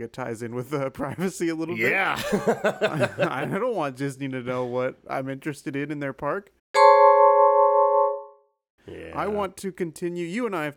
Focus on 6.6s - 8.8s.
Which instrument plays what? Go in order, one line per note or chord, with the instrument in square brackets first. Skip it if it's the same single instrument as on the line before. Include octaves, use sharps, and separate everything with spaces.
[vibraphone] G#4 C5 C#5 A5 C6 C#6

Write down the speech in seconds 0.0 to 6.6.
it ties in with uh, privacy a little bit. yeah. I don't want Disney to know what I'm interested in in their park.